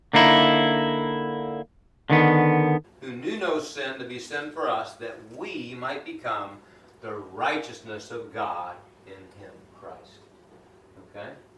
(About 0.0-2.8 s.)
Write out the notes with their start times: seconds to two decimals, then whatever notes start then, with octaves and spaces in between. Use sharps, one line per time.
0.14 D3 A#3 D#4 E4
2.10 D3 D#3 B3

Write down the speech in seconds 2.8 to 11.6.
who knew no sin to be sin for us, that we might become the righteousness of God in him, Christ. Okay?